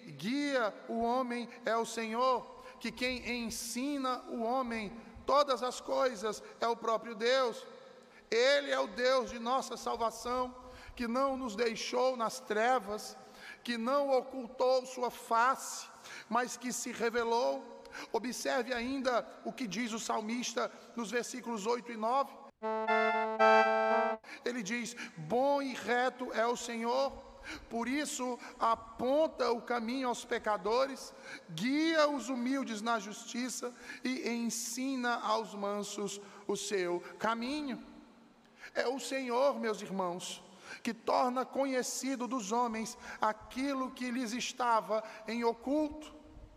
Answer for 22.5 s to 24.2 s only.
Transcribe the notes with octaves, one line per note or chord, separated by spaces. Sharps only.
A3
A3 F5 A5
A3
A3 E5 G5
A3
A#3